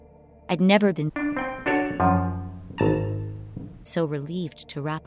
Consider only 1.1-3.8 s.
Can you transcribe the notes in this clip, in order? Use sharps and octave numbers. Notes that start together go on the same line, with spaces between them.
D4
C4 G5
D4 F#4 A4 C#5
F#2 F3
G#1 A5 A#5